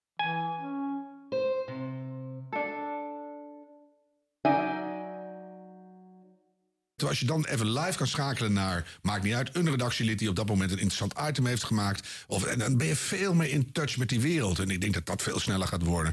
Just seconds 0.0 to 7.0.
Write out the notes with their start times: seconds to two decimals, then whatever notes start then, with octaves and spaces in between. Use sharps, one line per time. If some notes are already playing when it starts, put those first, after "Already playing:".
0.19 E3 G#5
0.59 C#4
1.32 C5
1.68 C3
2.52 D4 A4
4.45 F#3 D#4 D5 E5 G#5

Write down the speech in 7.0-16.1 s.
Terwijl als je dan even live kan schakelen naar... maakt niet uit, een redactielid die op dat moment een interessant item heeft gemaakt. Of, en dan ben je veel meer in touch met die wereld. En ik denk dat dat veel sneller gaat worden.